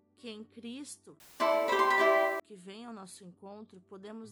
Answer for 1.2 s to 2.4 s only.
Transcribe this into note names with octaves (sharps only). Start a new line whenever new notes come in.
E4 A4 D5 C6
G4 C5 B5
C6
B5
E4 G4 D5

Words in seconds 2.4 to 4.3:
que vem ao nosso encontro, podemos